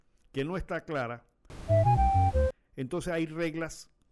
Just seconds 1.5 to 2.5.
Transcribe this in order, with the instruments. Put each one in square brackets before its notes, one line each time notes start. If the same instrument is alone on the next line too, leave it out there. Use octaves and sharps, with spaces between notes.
[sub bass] G#2 [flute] E5
[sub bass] B2 [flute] G#5
[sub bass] B1 [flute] G5
[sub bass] F#2
[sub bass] D2 [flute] C5